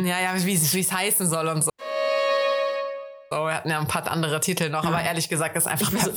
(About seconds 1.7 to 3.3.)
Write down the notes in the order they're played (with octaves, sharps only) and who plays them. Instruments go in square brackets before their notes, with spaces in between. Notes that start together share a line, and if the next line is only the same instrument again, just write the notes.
[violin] C#5 D#5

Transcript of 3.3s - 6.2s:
Wir hatten ja ein paar andere Titel noch, aber ehrlich gesagt, ist einfach Also, die